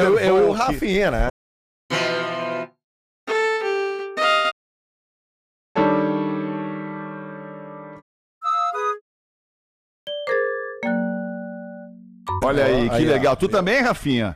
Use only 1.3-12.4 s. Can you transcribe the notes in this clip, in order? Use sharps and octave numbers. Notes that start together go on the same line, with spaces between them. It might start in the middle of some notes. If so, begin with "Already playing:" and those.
B2 E3 F3
A4
G4
D#5 F5
D#3 G3 D4 A4 C#5 A5
F5 D#6 E6
G#4 B4 D#6
D5 G7
G#4 A#4 C5 D6 G#6 A6
F#3 A#3 D5 G5 F#6
F#2 B5 D6